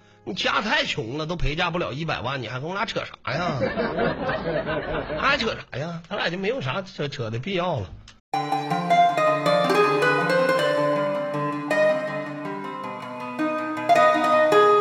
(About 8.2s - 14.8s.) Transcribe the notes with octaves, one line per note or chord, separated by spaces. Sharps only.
D3 G5
D3 G5
F3 G5
C4 F5
D3
D#5
D3
F3 D5
C4
G4
G#4
D3
D3 B4
F3
C5
C4
C5
D3 D5
D3
G3
C4
D3
D3
G3 D#5
C4
D3
D3
G3
C4
B2
B2
B3
D#4
B2
B2
F5
B3 D#5
D#4
D#5
B2
B2 G#4